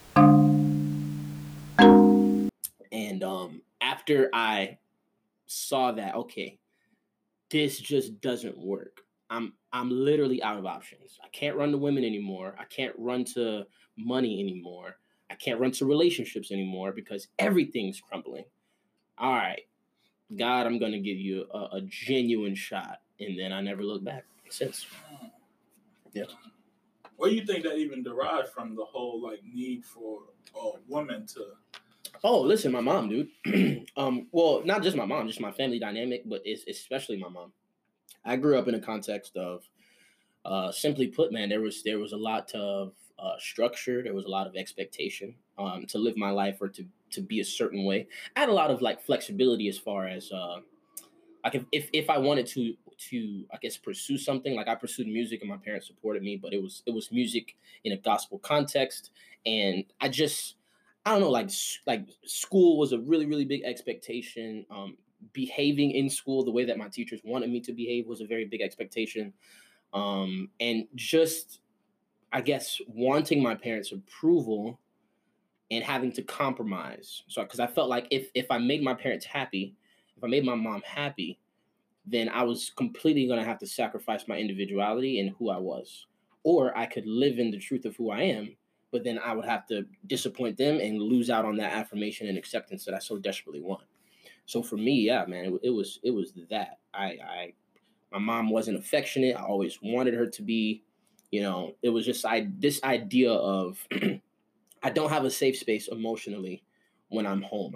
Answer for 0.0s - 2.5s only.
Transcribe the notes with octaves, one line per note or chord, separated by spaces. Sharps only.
D3 G#3 D4 F5 D#6
G#3 C4 D4 F#4 A#4 A#5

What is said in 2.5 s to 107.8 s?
And um, after I saw that, okay, this just doesn't work. I'm I'm literally out of options. I can't run to women anymore. I can't run to money anymore. I can't run to relationships anymore because everything's crumbling. All right. God, I'm gonna give you a, a genuine shot, and then I never looked back since. Yeah. Where do you think that even derived from the whole like need for uh, a woman to? Oh, listen, my mom, dude. um, well, not just my mom, just my family dynamic, but it's especially my mom. I grew up in a context of, uh, simply put, man, there was there was a lot of uh, structure, there was a lot of expectation um, to live my life or to to be a certain way. I had a lot of like flexibility as far as uh, like if, if if I wanted to to I guess pursue something, like I pursued music and my parents supported me, but it was it was music in a gospel context, and I just I don't know, like like school was a really really big expectation. Um, behaving in school the way that my teachers wanted me to behave was a very big expectation, um, and just I guess wanting my parents' approval and having to compromise. So because I felt like if if I made my parents happy, if I made my mom happy, then I was completely going to have to sacrifice my individuality and who I was. Or I could live in the truth of who I am, but then I would have to disappoint them and lose out on that affirmation and acceptance that I so desperately want. So for me, yeah, man, it, it was it was that. I I my mom wasn't affectionate. I always wanted her to be, you know, it was just I this idea of I don't have a safe space emotionally when I'm home.